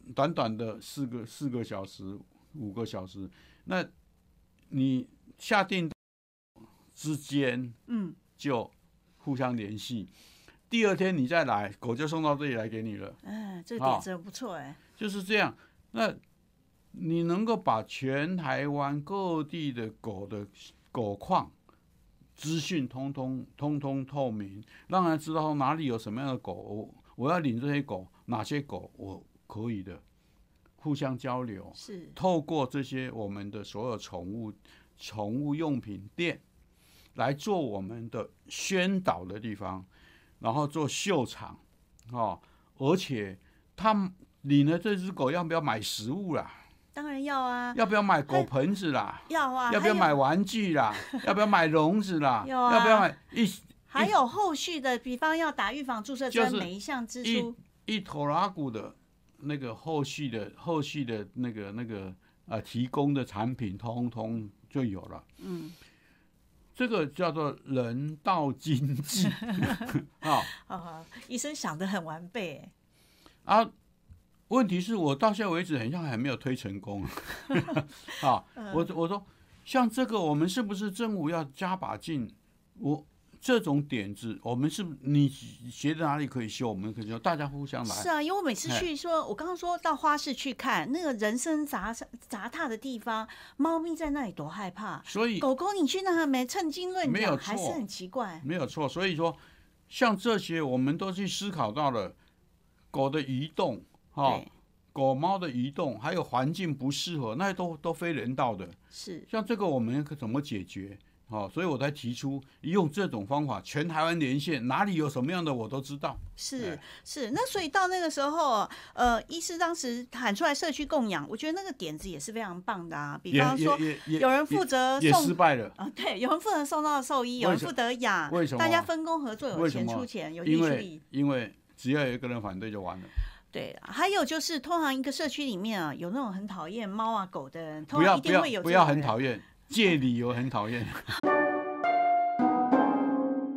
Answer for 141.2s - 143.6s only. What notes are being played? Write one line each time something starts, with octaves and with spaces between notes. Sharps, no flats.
D4 F#4 D5
F5
B3 D#4
C4 C#4 D#4 C5